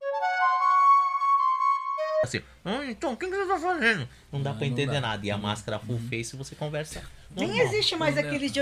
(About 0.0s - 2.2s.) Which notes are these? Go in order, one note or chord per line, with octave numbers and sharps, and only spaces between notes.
C#5
A5
F#5
C6
C#6
C#6
C6
C#6
D#5